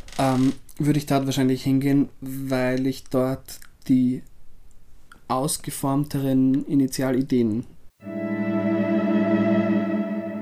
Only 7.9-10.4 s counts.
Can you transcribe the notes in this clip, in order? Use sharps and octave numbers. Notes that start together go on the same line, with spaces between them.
A2 G3 G#3 D4 E4 E5